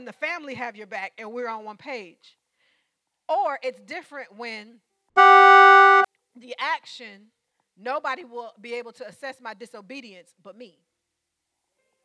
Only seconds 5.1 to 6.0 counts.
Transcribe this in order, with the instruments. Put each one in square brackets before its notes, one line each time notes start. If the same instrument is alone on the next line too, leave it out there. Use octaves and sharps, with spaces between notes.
[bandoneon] G4 F#5